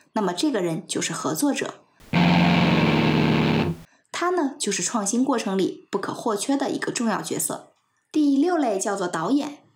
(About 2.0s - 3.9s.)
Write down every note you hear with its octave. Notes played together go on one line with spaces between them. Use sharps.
F2 D#3